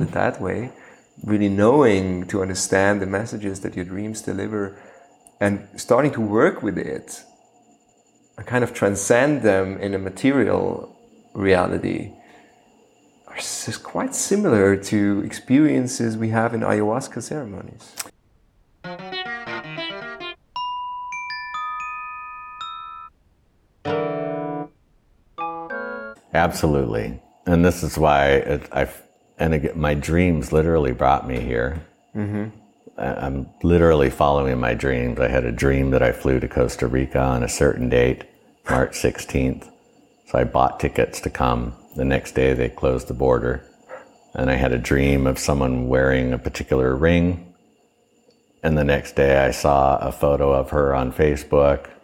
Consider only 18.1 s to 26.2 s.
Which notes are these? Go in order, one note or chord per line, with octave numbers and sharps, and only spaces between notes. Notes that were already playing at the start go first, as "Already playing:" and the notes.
F3
F#3
F#4
A#3
A2
D#3
E4
G3
A#3
F4
B5
D7
A6
D#6
D#7
E6
D3 E3 A#4
E3 G#5 D6
A3 B3 C#5 F6 G6